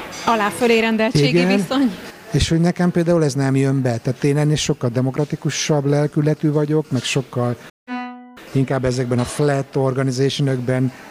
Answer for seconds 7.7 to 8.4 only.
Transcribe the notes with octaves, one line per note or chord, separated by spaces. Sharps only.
B3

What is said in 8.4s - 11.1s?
inkább ezekben a flat organizationökben